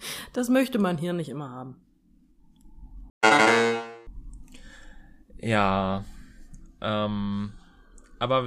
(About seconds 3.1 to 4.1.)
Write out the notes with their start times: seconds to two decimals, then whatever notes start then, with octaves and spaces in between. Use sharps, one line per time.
3.23 A2
3.31 D3
3.39 A2
3.46 A#2